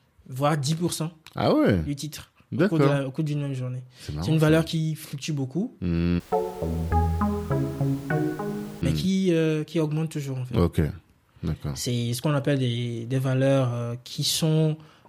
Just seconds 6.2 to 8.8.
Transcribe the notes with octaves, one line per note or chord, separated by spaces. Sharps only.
F#3 A4
E2
E2 G#4
G#3
C#3 E4
C#3
D#3 F#4
G#3